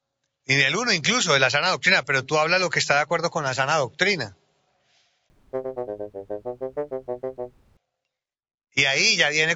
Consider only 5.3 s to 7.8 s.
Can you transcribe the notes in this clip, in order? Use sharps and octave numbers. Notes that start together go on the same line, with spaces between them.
C3
C3
B2
G#2
G#2
G2
G#2
B2
C3
D3
C3
B2
C3
B2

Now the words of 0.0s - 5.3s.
en el uno incluso de la sana doctrina, pero tú hablas lo que está de acuerdo con la sana doctrina.